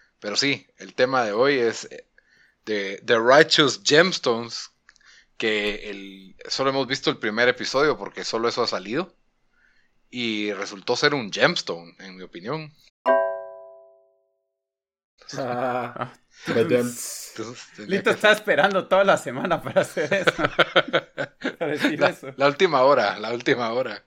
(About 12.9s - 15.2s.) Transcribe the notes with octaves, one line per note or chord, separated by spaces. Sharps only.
G4 C#5 E5 G5 B5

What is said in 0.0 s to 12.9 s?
pero sí, el tema de hoy es de The Righteous Gemstones, que el, solo hemos visto el primer episodio porque solo eso ha salido. Y resultó ser un gemstone, en mi opinión.